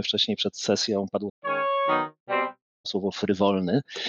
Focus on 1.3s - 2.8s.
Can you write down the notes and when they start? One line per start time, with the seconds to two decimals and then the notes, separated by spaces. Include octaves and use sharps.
1.44 D#3 G#3 C#4 C#5
1.86 D#3 F#3 B3 D#4
2.28 B2 G3 C4